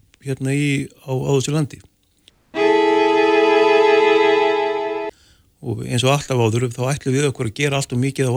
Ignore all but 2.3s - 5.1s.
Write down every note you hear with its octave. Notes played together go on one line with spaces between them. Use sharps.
E4 G#4 A4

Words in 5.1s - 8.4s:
Og eins og alltaf áður þá ætlum við okkur að gera allt og mikið á